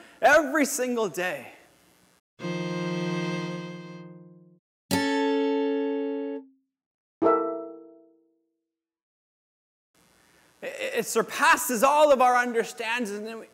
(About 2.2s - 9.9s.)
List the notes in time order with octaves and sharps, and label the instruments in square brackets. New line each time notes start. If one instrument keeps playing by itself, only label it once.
[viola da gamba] D#3 F3 C5
[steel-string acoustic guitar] C#4 A4
[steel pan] E4 G4 A4 A#4 E5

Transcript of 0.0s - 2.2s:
every single day.